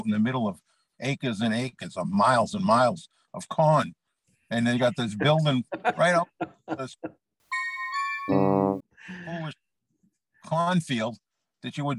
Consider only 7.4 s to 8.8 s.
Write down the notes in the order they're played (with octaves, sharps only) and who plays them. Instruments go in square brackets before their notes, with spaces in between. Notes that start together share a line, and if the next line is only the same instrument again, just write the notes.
[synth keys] C6 A#6 C#7
C#6 A6 D7
[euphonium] G2 [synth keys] C#3 C#4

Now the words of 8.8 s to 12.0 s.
foolish cornfield that you would